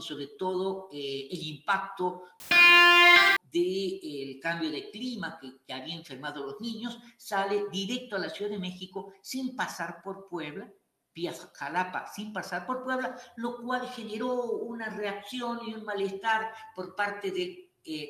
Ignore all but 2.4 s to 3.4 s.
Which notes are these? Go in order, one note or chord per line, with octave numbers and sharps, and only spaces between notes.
F4
G4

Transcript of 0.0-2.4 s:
y sobre todo eh, el impacto